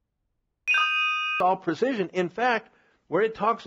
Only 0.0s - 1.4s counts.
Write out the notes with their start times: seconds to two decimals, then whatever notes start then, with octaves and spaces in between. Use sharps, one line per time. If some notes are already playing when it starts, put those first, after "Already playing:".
0.68 D#7
0.71 F7
0.74 G6
0.78 D#6